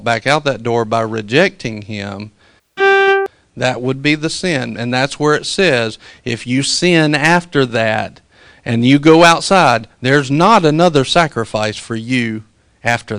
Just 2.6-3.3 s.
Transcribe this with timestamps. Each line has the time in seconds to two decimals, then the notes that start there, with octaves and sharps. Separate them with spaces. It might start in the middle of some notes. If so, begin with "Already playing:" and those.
2.80 G4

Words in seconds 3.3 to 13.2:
that would be the sin. And that's where it says if you sin after that and you go outside, there's not another sacrifice for you after